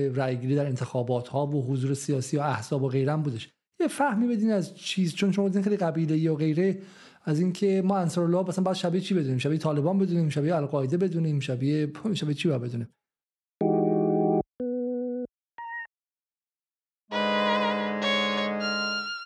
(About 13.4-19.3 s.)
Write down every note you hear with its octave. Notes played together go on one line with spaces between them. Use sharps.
E3 G#3 D#4 F#4 G4
B3
A#5
G#2 D3 G#3 B4
C#5
F6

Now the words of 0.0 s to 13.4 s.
رأیگیری در انتخابات ها و حضور سیاسی و احزاب و غیره بودش. یه فهمی بدین از چیز چون شما خیلی قبیله یا غیره از اینکه ما انصار الله مثلا بعد شبیه چی بدونیم؟ شبیه طالبان بدونیم شبیه القاعده بدونیم شبیه شبیه چی بدونیم؟